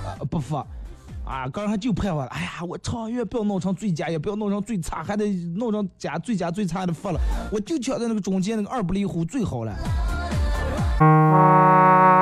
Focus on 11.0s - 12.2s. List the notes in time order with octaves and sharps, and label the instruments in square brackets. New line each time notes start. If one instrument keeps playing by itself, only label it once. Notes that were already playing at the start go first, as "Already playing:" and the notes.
Already playing: [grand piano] D#3
[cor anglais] F#3